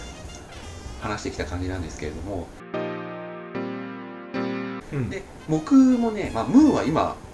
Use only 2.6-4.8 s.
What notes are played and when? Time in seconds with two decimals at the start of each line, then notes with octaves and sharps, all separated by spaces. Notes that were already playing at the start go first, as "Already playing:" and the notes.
Already playing: A#2 F3 G4
2.74 A#2 F3 D#4 G4 D#5
3.54 A#2 G3 C4
4.34 A#2 G3 C4